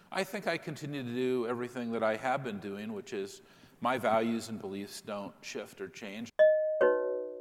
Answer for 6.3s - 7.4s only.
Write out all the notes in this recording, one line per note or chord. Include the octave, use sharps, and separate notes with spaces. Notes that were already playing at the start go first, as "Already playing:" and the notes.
D#5
D#4 F#4 B4 C#5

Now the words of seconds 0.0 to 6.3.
I think I continue to do everything that I have been doing, which is my values and beliefs don't shift or change.